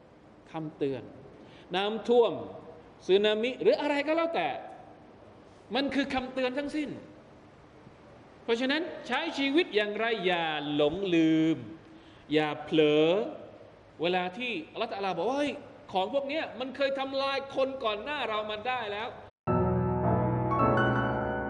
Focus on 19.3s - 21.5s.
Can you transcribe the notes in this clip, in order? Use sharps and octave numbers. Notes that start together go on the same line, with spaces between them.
E2 B2 F#3 E6
B1 B2 A3 E4
C#6
C#2 B2 A3 C#4 E6
F#6
F#6